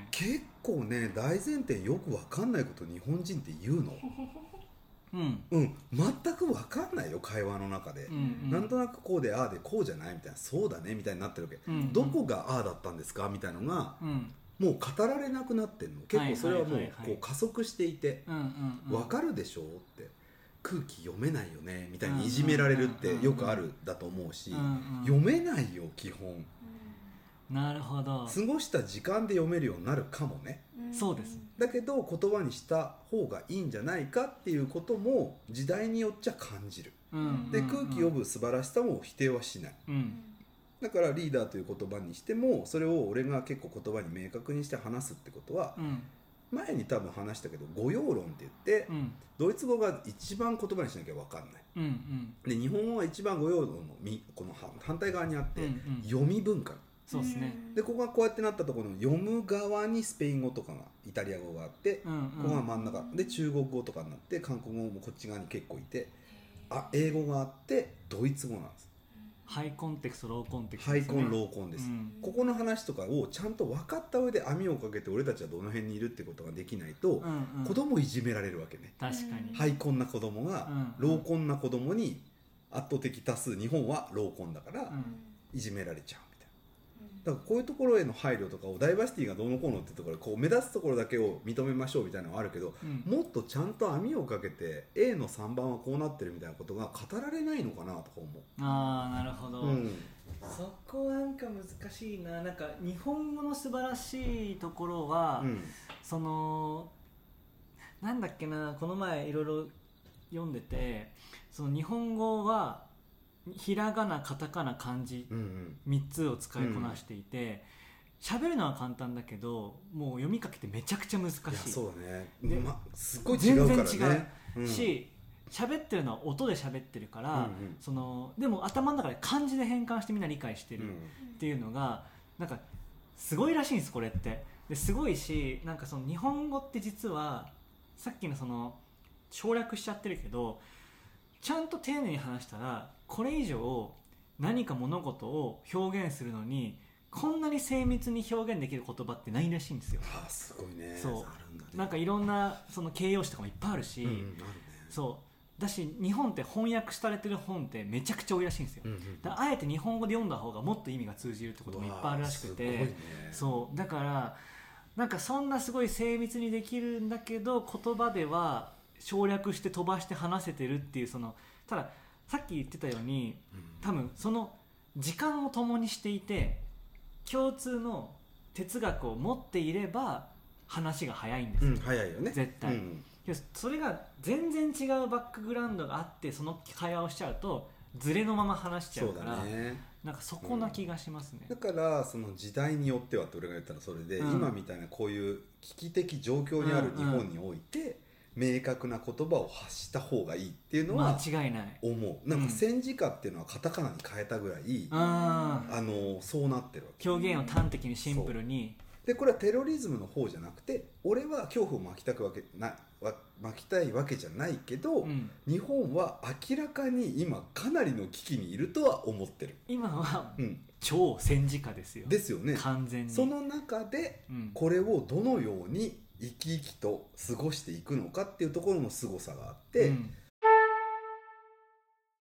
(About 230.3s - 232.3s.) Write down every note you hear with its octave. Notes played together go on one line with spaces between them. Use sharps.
A4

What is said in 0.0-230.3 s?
結構ね大前提よく分かんないこと日本人って言うの。うん。うん。全く分かんないよ会話の中で、うんうん。なんとなくこうでああでこうじゃないみたいなそうだねみたいになってるわけ、うんどこがああだったんですかみたいなのがうんもう語られなくなってんの。結構それはもうこう加速していて、うんうんうん。分かるでしょうって。空気読めないよねみたいにいじめられるってよくあるだと思うし、読めないよ基本。なるほど。過ごした時間で読めるようになるかもね。ん。そうです。だけど言葉にした方がいいんじゃないかっていうことも時代によっちゃ感じる。うん。で空気読む素晴らしさも否定はしない。うんだからリーダーという言葉にしてもそれを俺が結構言葉に明確にして話すってことはうん。前に多分話したけど語用論って言ってうん。ドイツ語が一番言葉にしなきゃ分かんない。うんうん。で日本語は一番語用論のみこの反反対側にあって、うんうん。読み文化。そうですね。でここがこうやってなったところの読む側にスペイン語とかがイタリア語があって、うんうん。ここが真ん中。で中国語とかになって韓国語もこっち側に結構いてあ英語があってドイツ語なんですハイコンテクストローコンテクストハイコンローコンです、うん。ここの話とかをちゃんと分かった上で網をかけて俺たちはどの辺にいるってことができないと、うんうん。子供いじめられるわけね、確かに。ハイコンな子供が、うん。ローコンな子供に圧倒的多数日本はローコンだから、うん。いじめられちゃうだからこういうところへの配慮とかをダイバーシティがどうのこうのってところでこう目立つところだけを認めましょうみたいなのはあるけど、うん。もっとちゃんと網をかけて A の3番はこうなってるみたいなことが語られないのかなとか思う。ああなるほど、うん。そこなんか難しいな。なんか日本語の素晴らしいところは、うん。そのなんだっけなこの前いろいろ読んでてその日本語はひらがなカタカナ漢字うんうん。3つを使いこなしていて 喋、るのは簡単だけどもう読み書きってめちゃくちゃ難しい。そうだね、でま、すっごい違うからね。全然違う、うん。し喋ってるのは音で喋ってるから、うんうん。そのでも頭の中で漢字で変換してみんな理解してる、うん。っていうのがなんかすごいらしいんですこれって。ですごいしなんかその日本語って実はさっきのその省略しちゃってるけどちゃんと丁寧に話したらこれ以上何か物事を表現するのにこんなに精密に表現できる言葉ってないらしいんですよ。ああすごいね。そう。あるんだね。なんかいろんなその形容詞とかもいっぱいあるし、うんるね。そう。だし日本って翻訳されてる本ってめちゃくちゃ多いらしいんですよ、うんうんあえて日本語で読んだ方がもっと意味が通じるってこともいっぱいあるらしくて、ね。そう。だからなんかそんなすごい精密にできるんだけど言葉では省略して飛ばして話せてるっていうそのたださっき言ってたようにうん。多分その時間を共にしていて共通の哲学を持っていれば話が早いんですよ、うん早いよね。絶対。うん。それが全然違うバックグラウンドがあってその会話をしちゃうとズレのまま話しちゃそううからだね。なんかそこな気がしますね、だからその時代によってはって俺が言ったらそれで、うん。今みたいなこういう危機的状況にある日本において、明確な言葉を発した方がいいっていうのは間違いない。思う。なんか戦時下っていうのはカタカナに変えたぐらい、ああのそうなってるわけ。表現を端的にシンプルに。でこれはテロリズムの方じゃなくて俺は恐怖を巻きたくわけなわ巻きたいわけじゃないけど、うん。日本は明らかに今かなりの危機にいるとは思ってる、今はうん、超戦時下ですよ。ですよね。完全に。その中でうん。これをどのように生き生きと過ごしていくのかっていうところの凄さがあって、うん。